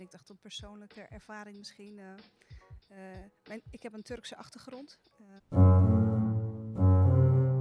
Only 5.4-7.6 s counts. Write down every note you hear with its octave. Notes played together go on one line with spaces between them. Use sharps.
F#2
A2
F#2
C3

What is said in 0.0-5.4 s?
En ik dacht een persoonlijke ervaring misschien. eh, eh, mijn, ik heb een Turkse achtergrond, eh,